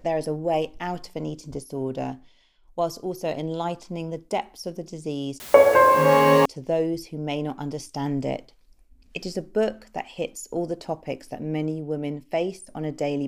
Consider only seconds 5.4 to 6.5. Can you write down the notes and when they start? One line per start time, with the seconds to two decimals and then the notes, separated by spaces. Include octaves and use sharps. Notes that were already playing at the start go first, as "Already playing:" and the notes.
5.54 C#5
5.75 C5
5.95 D#3 A#3 C#4 G#4 C#5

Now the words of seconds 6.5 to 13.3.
to those who may not understand it. It is a book that hits all the topics that many women face on a daily